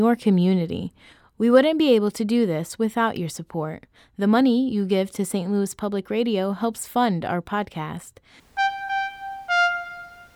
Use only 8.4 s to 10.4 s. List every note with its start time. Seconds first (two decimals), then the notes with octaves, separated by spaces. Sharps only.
8.58 G5
8.89 G5
9.49 F5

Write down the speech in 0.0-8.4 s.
your community. We wouldn't be able to do this without your support. The money you give to St. Louis Public Radio helps fund our podcast.